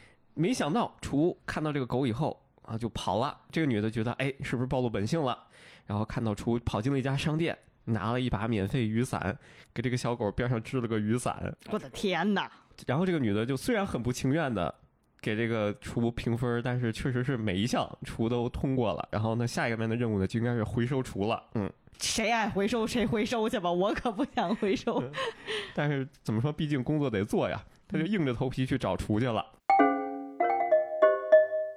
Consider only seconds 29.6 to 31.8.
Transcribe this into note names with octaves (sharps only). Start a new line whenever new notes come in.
G5
C#4 G#4 C5 F5
F4 A#4 C#5 F5
G5
F5
D#5
G4 C5 D#5
D#5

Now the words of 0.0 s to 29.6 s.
没想到厨看到这个狗以后，啊，就跑了。这个女的觉得，哎，是不是暴露本性了？然后看到厨跑进了一家商店，拿了一把免费雨伞，给这个小狗边上支了个雨伞。我的天哪！然后这个女的就虽然很不情愿的给这个厨评分，但是确实是每一项厨都通过了。然后呢，下一个面的任务呢就应该是回收厨了。嗯，谁爱回收谁回收去吧，我可不想回收。但是怎么说，毕竟工作得做呀，他就硬着头皮去找厨去了。